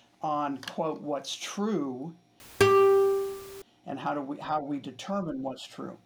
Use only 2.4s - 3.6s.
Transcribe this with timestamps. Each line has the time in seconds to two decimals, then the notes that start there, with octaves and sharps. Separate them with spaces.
2.61 G4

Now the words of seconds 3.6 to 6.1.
and how do we how we determine what's true?